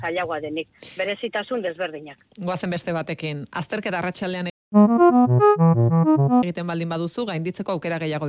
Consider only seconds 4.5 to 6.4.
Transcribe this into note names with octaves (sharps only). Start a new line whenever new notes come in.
G#3
A#3
F4
B3
B2
G#4
E3
A#2
E3
D#4
C#3
B3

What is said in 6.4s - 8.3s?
egiten baldin baduzu, gainditzeko aukera gehiago